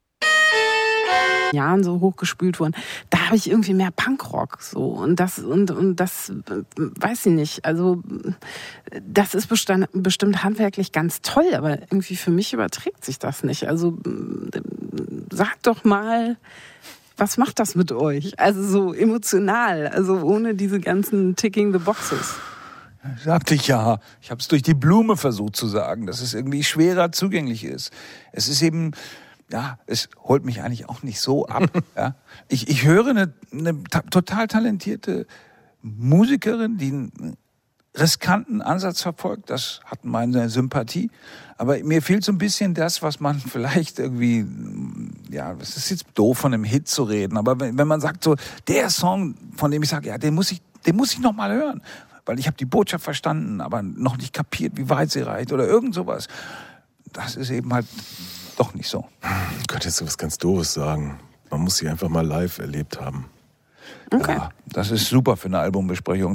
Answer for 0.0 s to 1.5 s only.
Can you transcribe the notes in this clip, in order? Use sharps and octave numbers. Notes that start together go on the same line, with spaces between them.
D#5
A4
F#4 C5